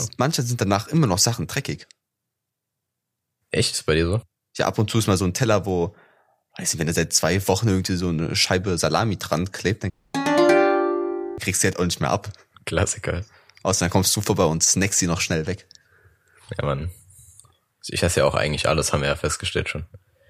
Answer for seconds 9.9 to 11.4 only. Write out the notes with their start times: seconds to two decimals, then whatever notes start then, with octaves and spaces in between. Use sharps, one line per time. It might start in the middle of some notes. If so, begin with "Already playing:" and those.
10.14 C#4
10.26 D4
10.38 F4
10.49 G4